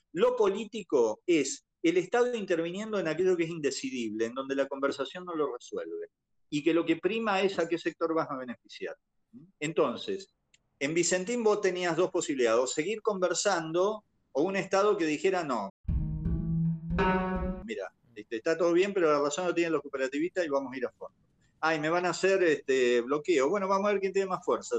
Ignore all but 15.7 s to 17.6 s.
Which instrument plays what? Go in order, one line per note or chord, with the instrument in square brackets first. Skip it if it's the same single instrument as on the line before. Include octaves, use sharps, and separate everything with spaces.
[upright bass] D#3
E3
F3
F#3
F#3